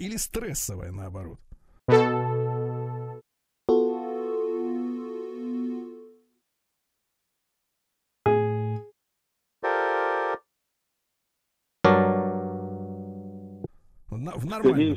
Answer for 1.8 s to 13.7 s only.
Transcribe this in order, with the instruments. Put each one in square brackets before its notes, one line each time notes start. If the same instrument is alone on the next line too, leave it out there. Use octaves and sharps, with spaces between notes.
[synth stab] B2 A4
[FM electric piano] B3 F4 F#4 A4
[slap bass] A2 A3 [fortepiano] G#4
[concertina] F4 G4 A4 A#4 C5 D5
[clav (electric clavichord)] G2 F#3 A#4 C#5 D5 A5